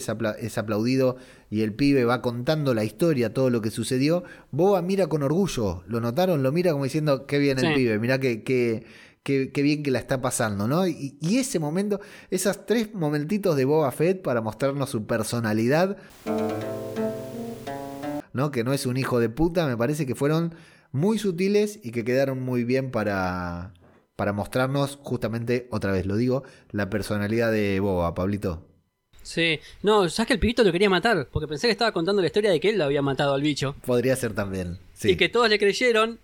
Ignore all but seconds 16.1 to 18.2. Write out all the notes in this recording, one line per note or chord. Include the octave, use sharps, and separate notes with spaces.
G#2 A3
G#2
A2
C3
C3 A3
A#3
C#3
D3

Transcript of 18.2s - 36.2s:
¿no? Que no es un hijo de puta, me parece que fueron muy sutiles y que quedaron muy bien para, para mostrarnos justamente, otra vez lo digo, la personalidad de Boba, Pablito. Sí, no, sabes que el pibito lo quería matar, porque pensé que estaba contando la historia de que él lo había matado al bicho. Podría ser también. Sí. Y que todos le creyeron,